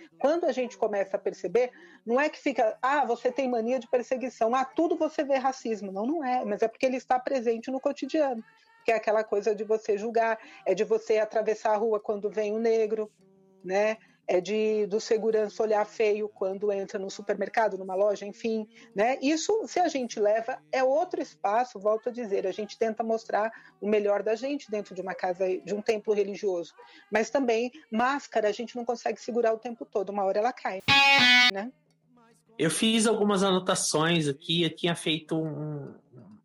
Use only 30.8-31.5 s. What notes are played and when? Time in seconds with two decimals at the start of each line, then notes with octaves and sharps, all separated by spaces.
30.89 C#4
31.19 B3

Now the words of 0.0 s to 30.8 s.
quando a gente começa a perceber, não é que fica, ah, você tem mania de perseguição, ah, tudo você vê racismo. Não, não é, mas é porque ele está presente no cotidiano. Que é aquela coisa de você julgar, é de você atravessar a rua quando vem o negro, né? É de do segurança olhar feio quando entra no supermercado, numa loja, enfim, né? Isso, se a gente leva, é outro espaço, volto a dizer, a gente tenta mostrar o melhor da gente dentro de uma casa, de um templo religioso. Mas também, máscara, a gente não consegue segurar o tempo todo, uma hora ela cai,